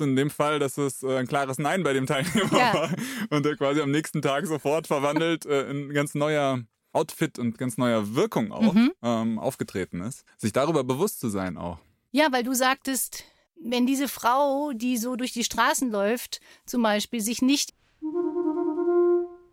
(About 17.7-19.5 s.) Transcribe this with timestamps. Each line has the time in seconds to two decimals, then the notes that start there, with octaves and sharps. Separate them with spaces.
18.02 D#4
18.13 F4
18.23 D#4
18.33 F4
18.44 D#4
18.55 F4
18.65 D#4
18.75 F4
18.86 F4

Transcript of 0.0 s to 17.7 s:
du in dem Fall, dass es äh, ein klares Nein bei dem Teilnehmer ja. war und er quasi am nächsten Tag sofort verwandelt äh, in ganz neuer Outfit und ganz neuer Wirkung auch mhm. ähm, aufgetreten ist. Sich darüber bewusst zu sein auch. Ja, weil du sagtest, wenn diese Frau, die so durch die Straßen läuft, zum Beispiel, sich nicht